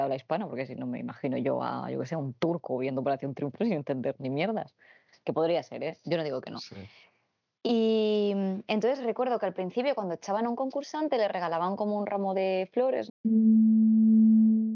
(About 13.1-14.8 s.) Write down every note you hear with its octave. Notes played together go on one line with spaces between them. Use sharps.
A3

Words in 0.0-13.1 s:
de habla hispana, porque si no me imagino yo a, yo que sé, un turco viendo Operación Triunfo sin entender ni mierdas, que podría ser, ¿eh? yo no digo que no. Y entonces recuerdo que al principio cuando echaban a un concursante le regalaban como un ramo de flores,